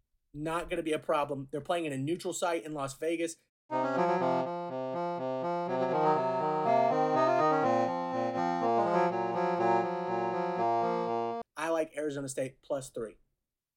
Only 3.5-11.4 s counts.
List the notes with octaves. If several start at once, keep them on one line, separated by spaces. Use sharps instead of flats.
C3 D#4
C#4
F3 F#3
F#3
C3 F3
F3
C3
F3
C3
F3
C3 F#3
F#3
D#3 F3
F#3
C3
D#3
C3 A#3
D#3 C4
C3 D#4
F4
D#3 D#4
C#4
A#2 C4
F3
A#2
F3
A#2 A#3
G#3
F3
F#3
A#2 F#3
F3 F#3
A#2 F#3
F3
A#2
F3
A#2 A#3
F3
A#2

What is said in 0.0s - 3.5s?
Not going to be a problem. They're playing in a neutral site in Las Vegas.